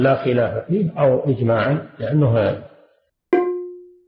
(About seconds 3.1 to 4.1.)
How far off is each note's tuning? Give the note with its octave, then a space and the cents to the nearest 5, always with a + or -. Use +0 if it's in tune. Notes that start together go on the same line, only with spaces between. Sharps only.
F4 +40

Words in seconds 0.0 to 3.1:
لا خلاف فيه أو إجماعا لأنه